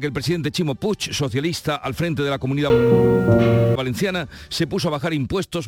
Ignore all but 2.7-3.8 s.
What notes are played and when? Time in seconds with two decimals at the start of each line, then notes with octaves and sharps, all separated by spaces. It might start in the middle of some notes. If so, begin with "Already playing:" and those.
Already playing: B2 A#4
2.91 F#3
3.28 A#2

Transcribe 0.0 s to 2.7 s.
que el presidente Chimo Puig, socialista al frente de la comunidad